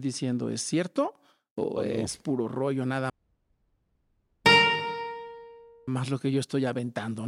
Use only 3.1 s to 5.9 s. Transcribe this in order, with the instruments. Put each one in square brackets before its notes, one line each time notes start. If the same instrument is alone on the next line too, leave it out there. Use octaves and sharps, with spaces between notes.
[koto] A#4